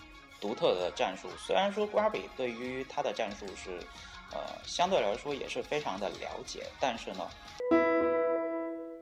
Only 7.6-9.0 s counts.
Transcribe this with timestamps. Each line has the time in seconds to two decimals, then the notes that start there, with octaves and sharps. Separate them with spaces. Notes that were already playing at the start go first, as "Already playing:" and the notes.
Already playing: B4
7.71 E4
8.01 E4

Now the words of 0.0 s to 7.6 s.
独特的战术。虽然说 Grabby 对于他的战术是 呃相对来说也是非常的了解，但是呢